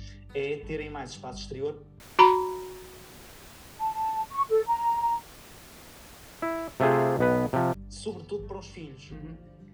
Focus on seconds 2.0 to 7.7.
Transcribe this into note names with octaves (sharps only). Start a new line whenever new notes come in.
F#4 A#5 B5
A5
C#6
A4
A#5
E4
C3 A3 F4 G#4 C5
B1 B3 B4
C3 F3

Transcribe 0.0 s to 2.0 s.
é terem mais espaço exterior,